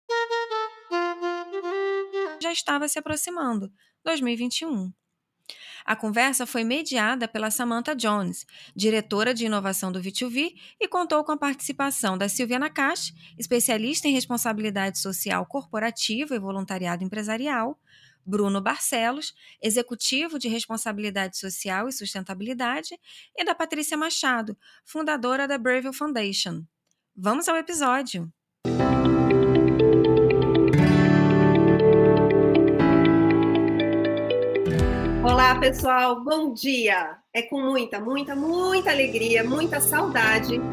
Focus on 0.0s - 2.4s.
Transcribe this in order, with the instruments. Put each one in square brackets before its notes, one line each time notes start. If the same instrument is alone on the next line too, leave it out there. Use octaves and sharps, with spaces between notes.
[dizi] A#4
A#4
A4
F4
F4
G4
F4
G4
G4
D#4